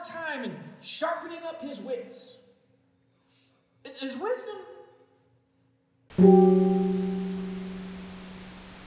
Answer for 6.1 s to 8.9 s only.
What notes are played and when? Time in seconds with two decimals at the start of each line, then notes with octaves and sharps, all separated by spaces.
6.18 F#3 G4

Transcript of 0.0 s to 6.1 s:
time in sharpening up his wits. Is wisdom